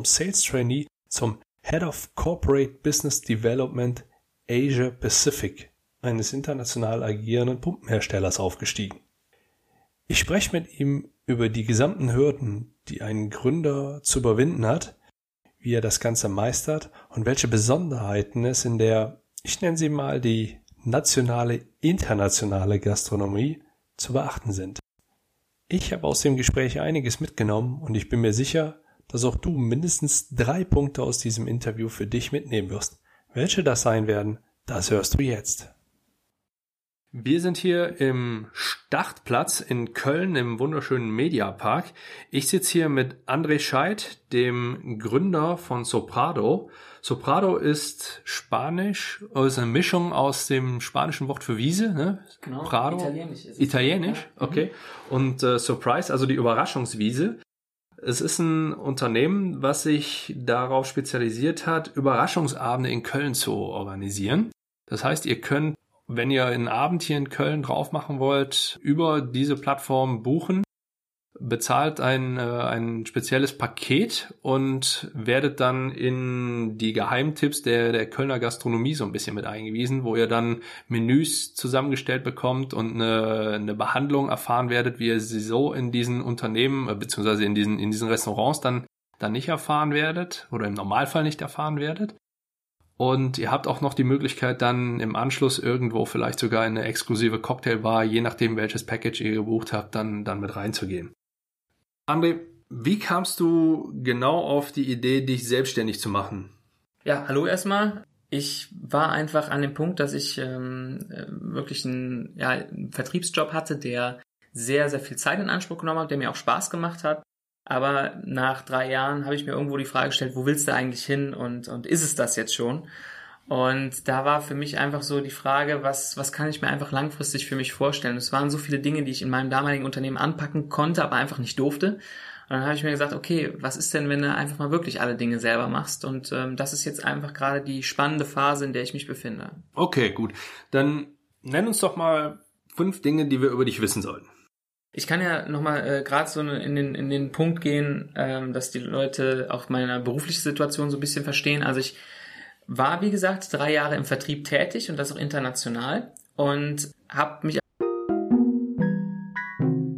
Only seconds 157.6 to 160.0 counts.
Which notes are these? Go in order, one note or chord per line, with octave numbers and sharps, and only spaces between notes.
F4 G4 A#4 D#6
G#3 E4 F#4 D#5 F5
A#3 B3 F#4 G#4 A#4
E3 G3 B4 A#5 G#6
B5 C#6 F#6 G#6 A#6 B6
C3 D#3 E3 C4 F4 F#4